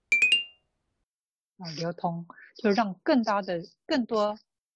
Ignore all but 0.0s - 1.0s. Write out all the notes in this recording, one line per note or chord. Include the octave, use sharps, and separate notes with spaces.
D7
D#7
F7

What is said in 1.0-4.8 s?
啊，流通，就让更大的、更多